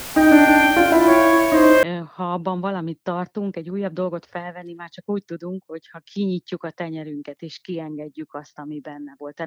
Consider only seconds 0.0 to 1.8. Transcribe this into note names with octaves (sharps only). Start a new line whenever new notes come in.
D#4 G5
D4
D4
F4
E4
C#5
D#4 C5